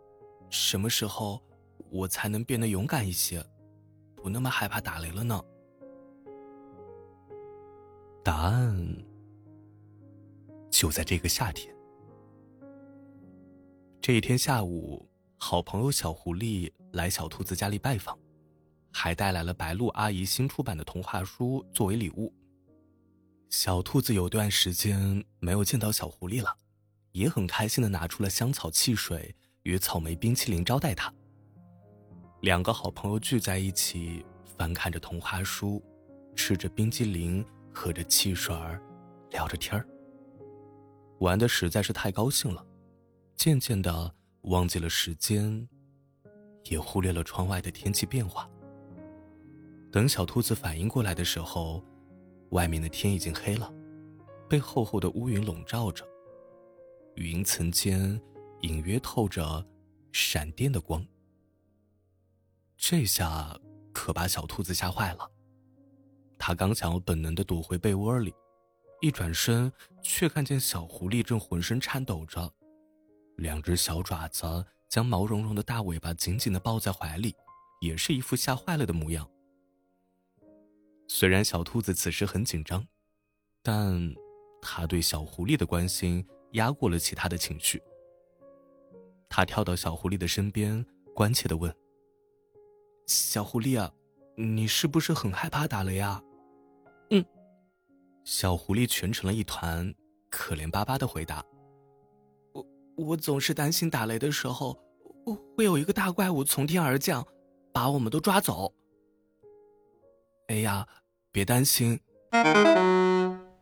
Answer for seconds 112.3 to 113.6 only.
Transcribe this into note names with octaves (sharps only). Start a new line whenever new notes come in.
A#3
D#3
G#3
E4
F#3